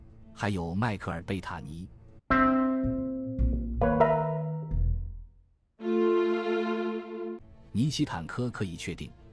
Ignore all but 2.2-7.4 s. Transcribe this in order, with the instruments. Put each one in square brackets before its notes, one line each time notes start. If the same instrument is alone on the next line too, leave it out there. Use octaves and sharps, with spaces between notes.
[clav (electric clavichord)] C4 E5 [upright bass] D4
[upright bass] A#2
A#1
[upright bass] D#3 [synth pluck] A#3 [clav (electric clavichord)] B4 C#5
[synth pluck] A#4 E5 A#5 [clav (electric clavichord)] B4
[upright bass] E1
[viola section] A3 F4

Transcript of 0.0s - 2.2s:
还有迈克尔·贝塔尼、